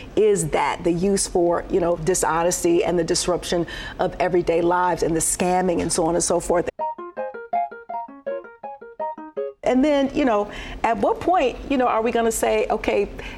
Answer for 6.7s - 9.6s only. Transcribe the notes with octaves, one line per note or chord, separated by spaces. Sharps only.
D#5 A#5
F4
C5 D#5 G#5
A#4
F5 G#5
A#4
F5 A#5
C#4
F4 A#4 C#5
A#4
C#5 G#5
A#4
D#5 A#5
D#4
G#4 C#5